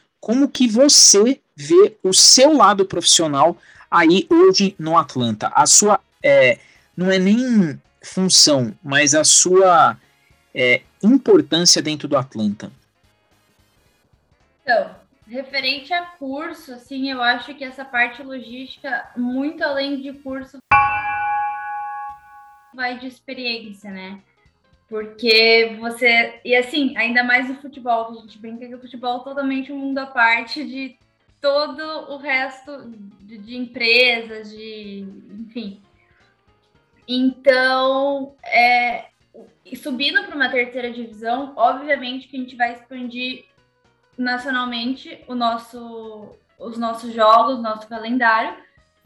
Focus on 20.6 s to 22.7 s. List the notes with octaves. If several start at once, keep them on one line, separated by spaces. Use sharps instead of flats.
G#5 C#6 F#6 D7 E7